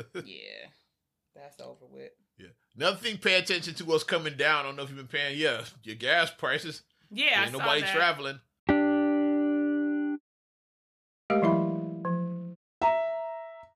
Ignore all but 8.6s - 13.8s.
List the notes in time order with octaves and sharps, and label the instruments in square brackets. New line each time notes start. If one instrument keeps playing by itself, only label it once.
[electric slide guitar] D4 G4
[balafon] G#3 A3 G4 A#4 D#5 F5
E3 F#3 E4 E5 B5
F3
[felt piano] E5 A#5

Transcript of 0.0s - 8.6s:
Yeah. That's over with. yeah. Another thing, pay attention to what's coming down. I don't know if you've been paying. Yeah, your gas prices. Yeah, ain't nobody that. traveling.